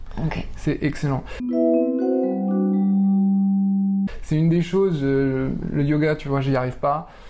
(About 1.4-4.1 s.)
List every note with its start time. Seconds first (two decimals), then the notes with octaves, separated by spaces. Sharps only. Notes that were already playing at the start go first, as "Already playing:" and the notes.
Already playing: B3
1.49 E4 B4 E5
1.74 C4
1.99 F#4 C5 F#5
2.23 G3
2.48 D4 F#4
2.73 G3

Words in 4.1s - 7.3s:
C'est une des choses, euh, le yoga, tu vois, j'y arrive pas.